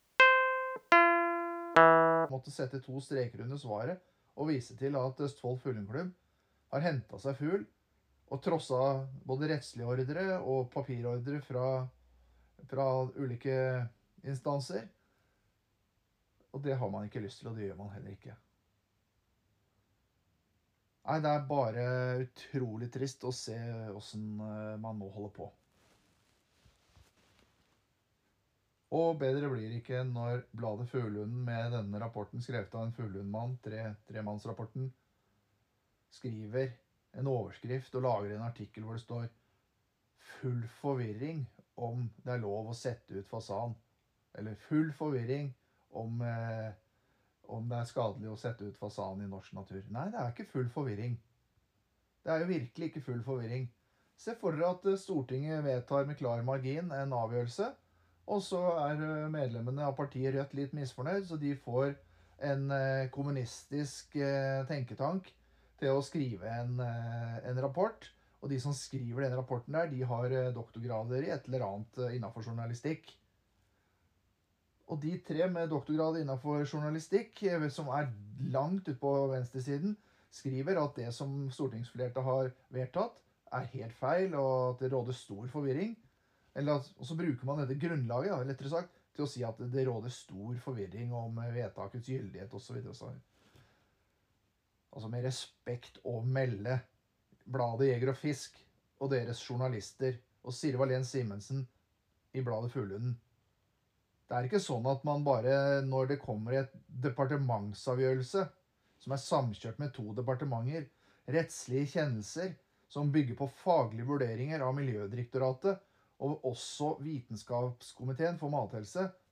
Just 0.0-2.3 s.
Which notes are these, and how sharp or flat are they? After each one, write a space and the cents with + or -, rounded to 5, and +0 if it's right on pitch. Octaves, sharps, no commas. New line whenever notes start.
C5 -10
F4 -40
E3 -15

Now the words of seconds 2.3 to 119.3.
måtte sette to streker under svaret og vise til at Østfold Fuglendklubb har henta seg fugl og trossa både rettslige ordre og papirordre fra, fra ulike instanser. Og det har man ikke lyst til, og det gjør man heller ikke. Nei, det er bare utrolig trist å se åssen eh, man nå holder på. Og bedre blir det ikke når bladet Fuglehunden med denne rapporten skrevet av en fuglehundmann, tre, tremannsrapporten, skriver en overskrift og lager en artikkel hvor det står 'Full forvirring om det er lov å sette ut fasan'. Eller 'Full forvirring om, eh, om det er skadelig å sette ut fasan i norsk natur'. Nei, det er ikke full forvirring. Det er jo virkelig ikke full forvirring. Se for dere at Stortinget vedtar med klar margin en avgjørelse og så er eh, medlemmene av partiet Rødt litt misfornøyd, så de får en eh, kommunistisk eh, tenketank til å skrive en, en rapport. Og de som skriver den rapporten der, de har doktorgrader i et eller annet innafor journalistikk. Og de tre med doktorgrad innenfor journalistikk, som er langt ute på venstresiden, skriver at det som stortingsflertallet har vedtatt, er helt feil, og at det råder stor forvirring. Eller, og så bruker man dette grunnlaget da, lettere sagt, til å si at det råder stor forvirring om vedtakets gyldighet osv. Altså med respekt å melde bladet Jeger og Fisk og deres journalister og Sirvald Jens Simensen i bladet Fuglunden. Det er ikke sånn at man bare, når det kommer et departementsavgjørelse som er samkjørt med to departementer, rettslige kjennelser som bygger på faglige vurderinger av Miljødirektoratet, og også Vitenskapskomiteen for mathelse